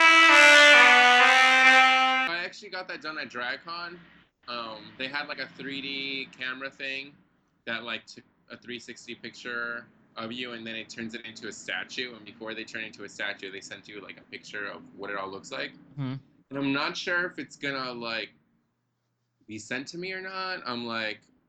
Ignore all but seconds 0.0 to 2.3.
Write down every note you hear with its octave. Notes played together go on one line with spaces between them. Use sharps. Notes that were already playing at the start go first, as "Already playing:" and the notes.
Already playing: E4
D4
B3
C4
C4